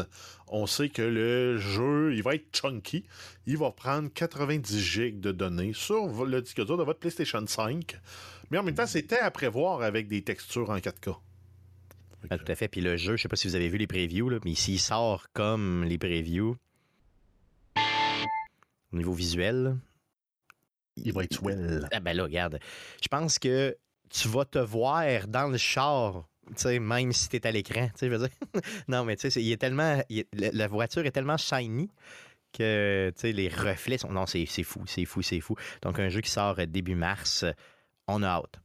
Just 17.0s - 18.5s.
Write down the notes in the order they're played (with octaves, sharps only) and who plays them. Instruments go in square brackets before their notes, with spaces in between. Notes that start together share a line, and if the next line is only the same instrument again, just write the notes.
[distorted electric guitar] A2 D4 [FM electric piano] A5 C7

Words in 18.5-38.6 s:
au niveau visuel, Il va être swell. Ah ben là, regarde. Je pense que tu vas te voir dans le char, même si tu es à l'écran. Non, mais tu sais, il est tellement. la, voiture est tellement shiny que les reflets sont. Non, c'est fou, c'est fou, c'est fou. Donc, un jeu qui sort début mars. on a hâte.